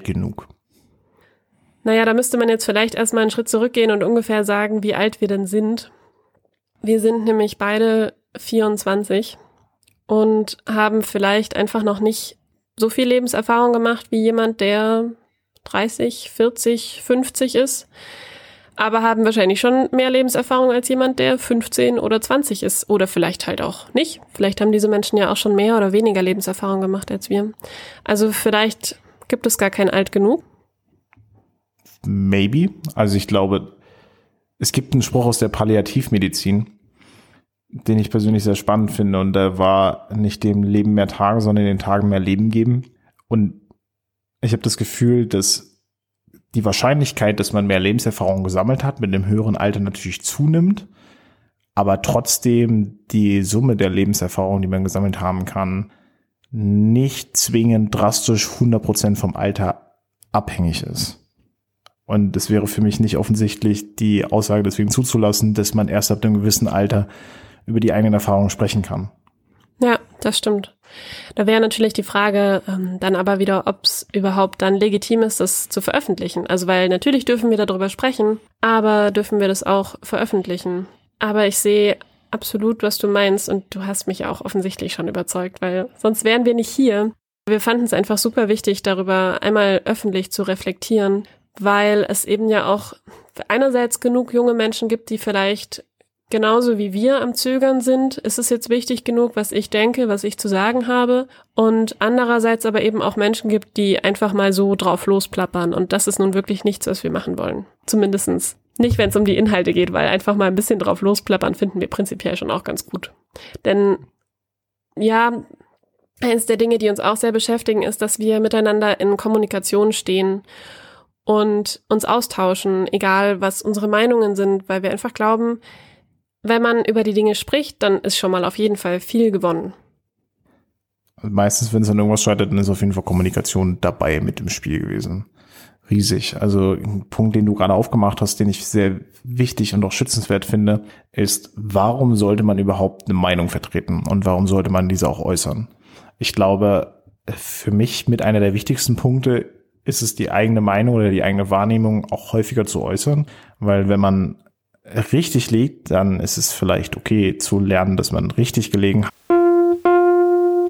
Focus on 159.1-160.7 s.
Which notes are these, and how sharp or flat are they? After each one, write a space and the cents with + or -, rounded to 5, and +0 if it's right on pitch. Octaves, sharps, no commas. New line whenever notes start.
F4 -15
F4 +15